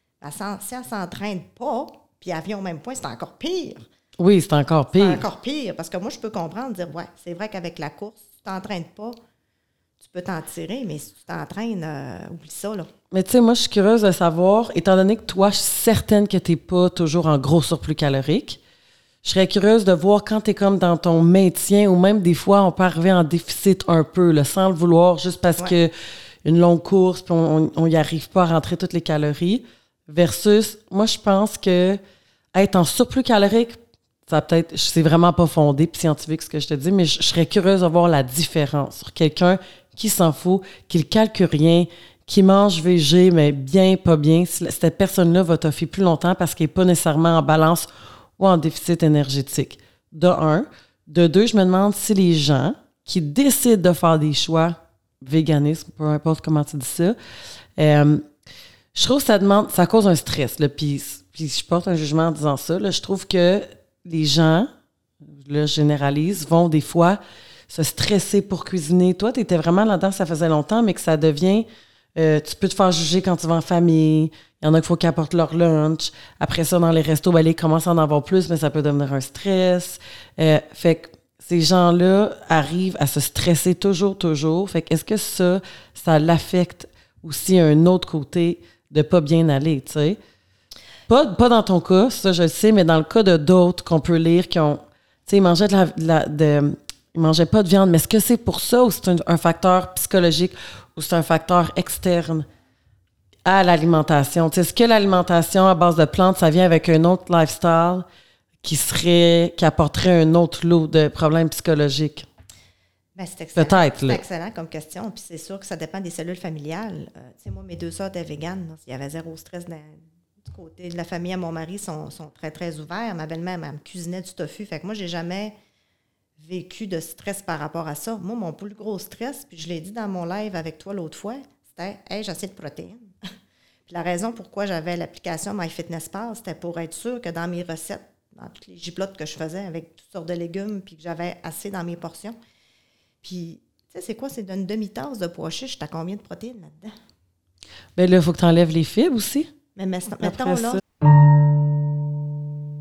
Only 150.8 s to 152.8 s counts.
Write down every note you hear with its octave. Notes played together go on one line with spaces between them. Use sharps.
D3 A#5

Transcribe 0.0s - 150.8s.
Elle si elle s'entraîne pas, puis elle vient au même point, c'est encore pire. Oui, c'est encore C'est pire. encore pire, parce que moi, je peux comprendre, dire, ouais, c'est vrai qu'avec la course, si tu t'entraînes pas, tu peux t'en tirer, mais si tu t'entraînes, euh, oublie ça, là. Mais tu sais, moi, je suis curieuse de savoir, étant donné que toi, je suis certaine que tu n'es pas toujours en gros surplus calorique, je serais curieuse de voir quand tu es comme dans ton maintien, ou même des fois, on peut arriver en déficit un peu, là, sans le vouloir, juste parce Ouais. que une longue course, puis on n'y arrive pas à rentrer toutes les calories, versus, moi, je pense que être en surplus calorique, ça peut-être, c'est vraiment pas fondé puis scientifique ce que je te dis, mais je, je serais curieuse de voir la différence sur quelqu'un qui s'en fout, qui ne calcule rien, qui mange VG, mais bien, pas bien. Cette personne-là va t'offrir plus longtemps parce qu'elle n'est pas nécessairement en balance ou en déficit énergétique. De un. De deux, je me demande si les gens qui décident de faire des choix, véganisme, peu importe comment tu dis ça, euh, je trouve que ça demande, ça cause un stress. Puis, puis je porte un jugement en disant ça. Je trouve que les gens, là, je généralise, vont des fois se stresser pour cuisiner. Toi, tu étais vraiment là-dedans, ça faisait longtemps, mais que ça devient. Euh, tu peux te faire juger quand tu vas en famille. Il y en a qu'il faut qu'ils apportent leur lunch. Après ça, dans les restos, ben, ils commencent à en avoir plus, mais ça peut devenir un stress. Euh, fait que ces gens-là arrivent à se stresser toujours, toujours. Fait que est-ce que ça, ça l'affecte aussi un autre côté de pas bien aller, tu sais? Pas, pas dans ton cas, ça je le sais, mais dans le cas de d'autres qu'on peut lire qui ont, tu sais, ils mangeaient de la, ils mangeaient pas de viande, mais est-ce que c'est pour ça ou c'est un facteur psychologique ou c'est un facteur externe à l'alimentation? Est-ce que l'alimentation à base de plantes, ça vient avec un autre lifestyle qui serait, qui apporterait un autre lot de problèmes psychologiques? Ben, c'est excellent. Peut-être, C'est excellent comme question. Puis c'est sûr que ça dépend des cellules familiales. Euh, moi, mes deux sœurs étaient véganes. Il y avait zéro stress dans- du côté de la famille à mon mari. sont, sont très, très ouverts. Ma belle-mère, elle me cuisinait du tofu. Fait que moi, j'ai jamais vécu de stress par rapport à ça. Moi, mon plus gros stress, puis je l'ai dit dans mon live avec toi l'autre fois, c'était «Hey, j'ai assez de protéines.» Puis la raison pourquoi j'avais l'application MyFitnessPal, c'était pour être sûr que dans mes recettes, dans toutes les giblottes que je faisais avec toutes sortes de légumes, puis que j'avais assez dans mes portions, puis, tu sais, c'est quoi? C'est d'une demi-tasse de pois chiches. T'as combien de protéines là-dedans? Ben là, il faut que tu enlèves les fibres aussi. Mais, mais mettons, là, ça.